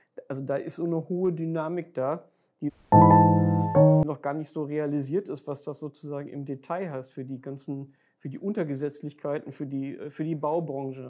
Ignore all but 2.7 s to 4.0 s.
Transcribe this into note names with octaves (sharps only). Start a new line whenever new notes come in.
G#2 E3 A5
B5
A5
D#3 C#5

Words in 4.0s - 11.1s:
noch gar nicht so realisiert ist, was das sozusagen im Detail heißt für die ganzen für die Untergesetzlichkeiten, für die, äh, für die Baubranche